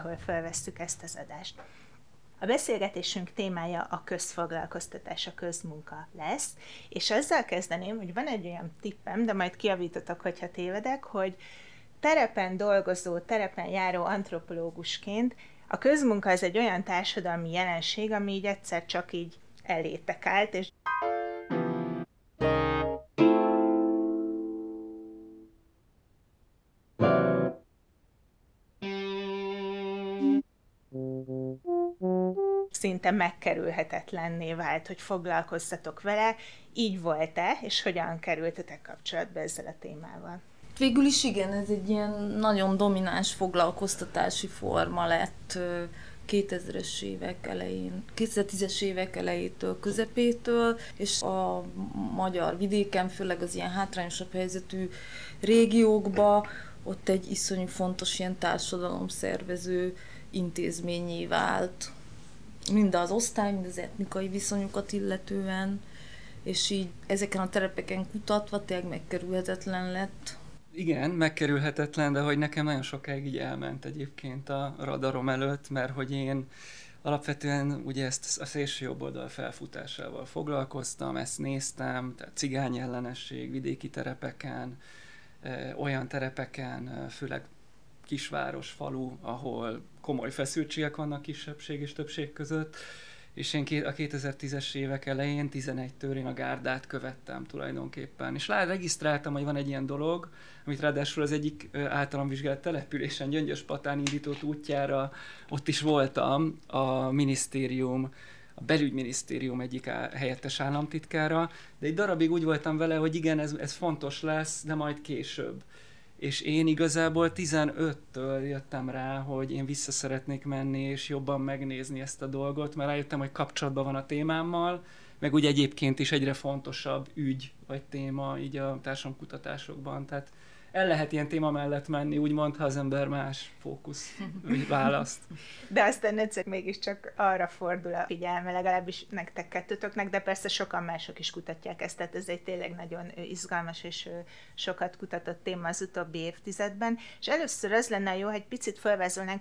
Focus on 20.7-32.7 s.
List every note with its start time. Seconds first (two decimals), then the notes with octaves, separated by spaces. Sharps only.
20.86 B5 C6 D#6 G6
21.02 F4 A4 D5 F5
21.50 C#3 E3 F3 B3 G4
22.41 C2 D#3 C#4 D#4 G#4 A#4 D#5
23.18 A3 C4 E4 F4
26.99 D#2 C3 E3 F#3 D5 F5
28.82 G3
30.20 C#4
30.93 C3
31.27 C3
31.67 F4
32.02 F#3
32.36 G4